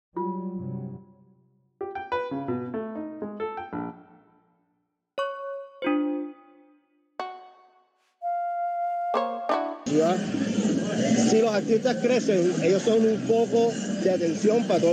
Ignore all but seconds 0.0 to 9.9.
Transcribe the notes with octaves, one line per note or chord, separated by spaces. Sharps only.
F#3 G3 F4
G2 C3 F#3
G4
G5
B4
C#3
B2
A3
D#4
G#3
A4
G5
A#1
C#5 C#6
D4 F4 C5
F#4
F5
A#3 C5 C#5
D4 E4 F#4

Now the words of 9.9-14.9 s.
ciudad si los artistas crecen, ellos son un foco de atención para todo